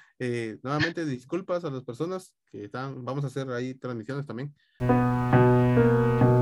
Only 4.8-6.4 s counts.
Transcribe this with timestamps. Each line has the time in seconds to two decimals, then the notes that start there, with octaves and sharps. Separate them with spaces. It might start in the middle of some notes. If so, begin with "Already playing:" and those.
Already playing: B2
4.89 B3
5.33 B2
5.77 A#3
6.21 B2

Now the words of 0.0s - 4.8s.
Eh, nuevamente, disculpas a las personas que están, vamos a hacer ahí transmisiones también